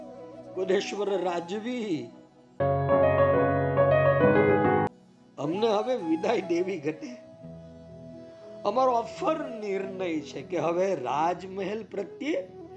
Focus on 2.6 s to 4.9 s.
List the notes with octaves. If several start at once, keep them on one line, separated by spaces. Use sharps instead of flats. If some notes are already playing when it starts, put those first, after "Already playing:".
Already playing: F#2 C#3 C#5
F#2 C#3 C#5
D#5
C#5
F#2 C#3 B4
F#2 C#3 C#5
D#5
C#5
G#2 D#3 B4
G#4
G#4
D#3 F#4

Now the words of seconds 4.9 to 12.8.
અમને હવે વિદાય દેવી ઘટે. અમારો અફર નિર્ણય છે કે હવે રાજમહેલ પ્રત્યે